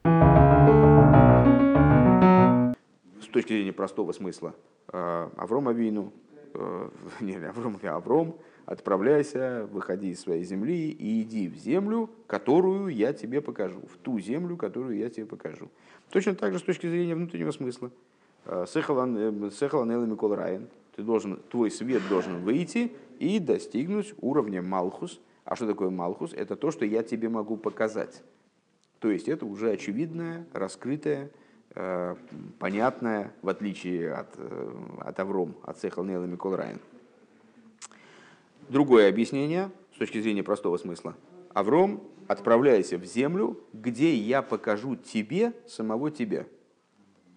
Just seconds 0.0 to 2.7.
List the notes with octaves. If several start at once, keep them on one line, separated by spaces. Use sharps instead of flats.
E3
C#2
C#2
D2
A3
D2
B1
B1
B2
C#4
C#4
D2
B2
F#3
F#3
B2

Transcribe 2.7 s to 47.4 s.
с точки зрения простого смысла, а, Авром Авину, э, не, Авром, Авром, отправляйся, выходи из своей земли и иди в землю, которую я тебе покажу, в ту землю, которую я тебе покажу. Точно так же с точки зрения внутреннего смысла. Э, Сехалан э, Микол Райан, ты должен, твой свет должен выйти и достигнуть уровня Малхус. А что такое Малхус? Это то, что я тебе могу показать. То есть это уже очевидное, раскрытое, э, понятное, в отличие от, от Авром, от Сехал Микол Райан. Другое объяснение с точки зрения простого смысла. Авром, отправляйся в землю, где я покажу тебе самого тебя.